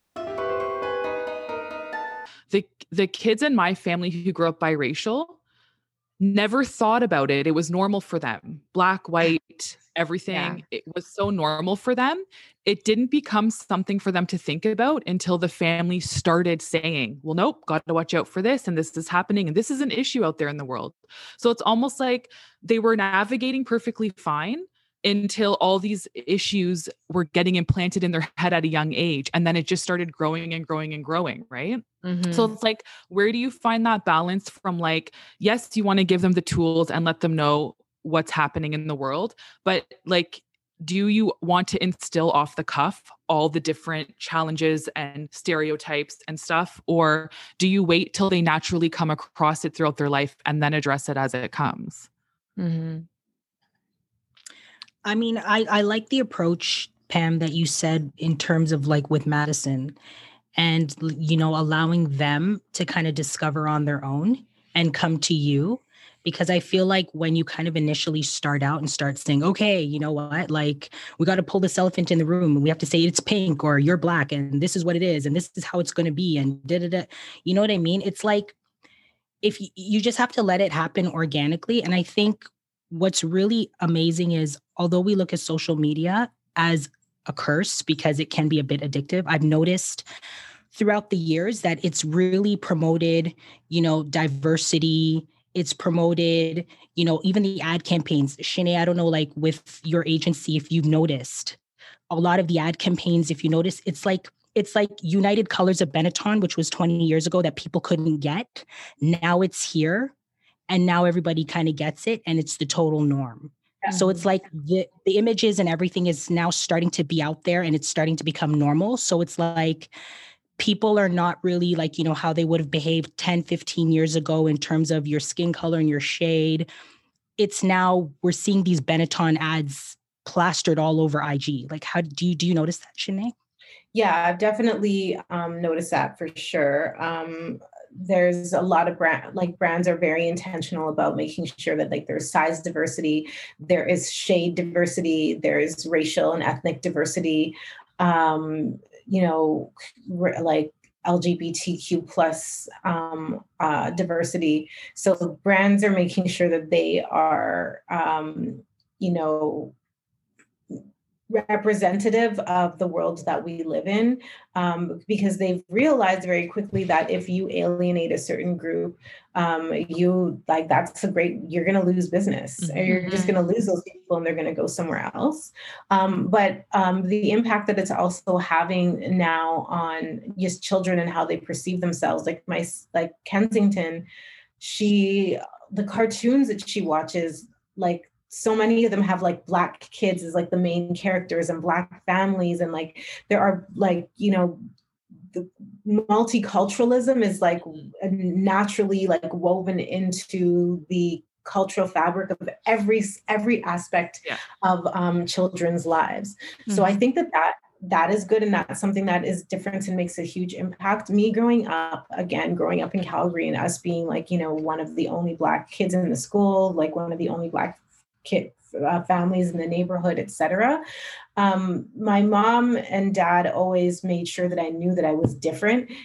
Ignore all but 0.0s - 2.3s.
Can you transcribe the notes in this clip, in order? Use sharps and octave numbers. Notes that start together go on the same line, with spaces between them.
F4 E5
G4
B4 C#6
C5
C5 C#6
B4 G#5
D#4 B4
D#4
D#4 A#4
D#4
A5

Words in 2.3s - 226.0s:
the the kids in my family who grew up biracial never thought about it. It was normal for them. Black, white, everything. Yeah. It was so normal for them. It didn't become something for them to think about until the family started saying, well, nope, got to watch out for this. And this is happening. And this is an issue out there in the world. So it's almost like they were navigating perfectly fine until all these issues were getting implanted in their head at a young age. And then it just started growing and growing and growing, right? Mm-hmm. So it's like, where do you find that balance from like, yes, you want to give them the tools and let them know what's happening in the world, but like, do you want to instill off the cuff all the different challenges and stereotypes and stuff? Or do you wait till they naturally come across it throughout their life and then address it as it comes? Mm-hmm. I mean, I, I like the approach, Pam, that you said in terms of like with Madison and, you know, allowing them to kind of discover on their own and come to you. Because I feel like when you kind of initially start out and start saying, okay, you know what, like we got to pull this elephant in the room we have to say it's pink or you're black and this is what it is and this is how it's going to be and da da da. You know what I mean? It's like, if you, you just have to let it happen organically. And I think what's really amazing is although we look at social media as a curse because it can be a bit addictive, I've noticed throughout the years that it's really promoted, you know, diversity. It's promoted, you know, even the ad campaigns. Shannae, I don't know, like with your agency, if you've noticed, a lot of the ad campaigns, if you notice, it's like it's like United Colors of Benetton, which was 20 years ago that people couldn't get. Now it's here and now everybody kind of gets it and it's the total norm yeah. so it's like the, the images and everything is now starting to be out there and it's starting to become normal so it's like people are not really like you know how they would have behaved 10 15 years ago in terms of your skin color and your shade it's now we're seeing these benetton ads plastered all over IG. Like, how do you do you notice that, Shannae? Yeah, I've definitely um, noticed that for sure. Um, there's a lot of brand like brands are very intentional about making sure that like there's size diversity, there is shade diversity, there is racial and ethnic diversity. Um, you know, like LGBTQ plus um, uh, diversity. So brands are making sure that they are, um, you know, representative of the world that we live in um, because they've realized very quickly that if you alienate a certain group um, you like that's a great you're going to lose business mm-hmm. you're just going to lose those people and they're going to go somewhere else um, but um, the impact that it's also having now on just children and how they perceive themselves like my like kensington she the cartoons that she watches like so many of them have like black kids as like the main characters and black families and like there are like you know the multiculturalism is like naturally like woven into the cultural fabric of every every aspect yeah. of um, children's lives mm-hmm. so i mm-hmm. think that that that is good and that's something that is different and makes a huge impact me growing up again growing up in calgary and us being like you know one of the only black kids in the school like one of the only black kids, uh, families in the neighborhood, etc. Um, my mom and dad always made sure that I knew that I was different,